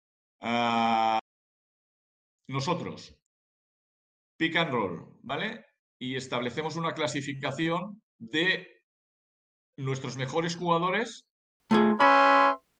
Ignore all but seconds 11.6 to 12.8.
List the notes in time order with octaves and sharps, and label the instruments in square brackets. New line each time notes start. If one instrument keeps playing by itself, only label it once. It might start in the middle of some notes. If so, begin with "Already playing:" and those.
[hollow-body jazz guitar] A3 F4 G#4
[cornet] C#4 [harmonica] B4 E5 C6 [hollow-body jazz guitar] B5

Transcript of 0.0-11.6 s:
ah, nosotros, pick and roll, ¿vale? Y establecemos una clasificación de nuestros mejores jugadores,